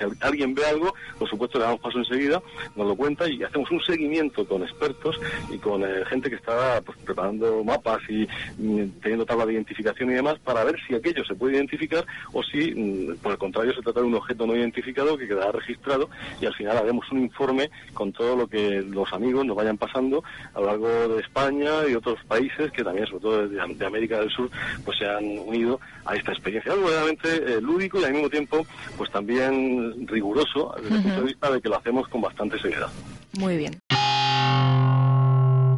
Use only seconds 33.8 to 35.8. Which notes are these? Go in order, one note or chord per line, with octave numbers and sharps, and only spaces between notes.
C3 G#5